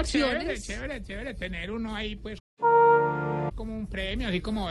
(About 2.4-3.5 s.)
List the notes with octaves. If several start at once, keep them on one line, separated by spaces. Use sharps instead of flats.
D2 D3 F3 A#3 D4 A#4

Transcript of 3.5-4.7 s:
como un premio, así como